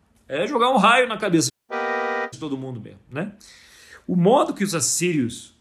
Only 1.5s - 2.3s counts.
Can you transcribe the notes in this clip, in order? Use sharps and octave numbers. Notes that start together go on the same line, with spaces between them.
A#3 B3 G4 A#4 B4 D#5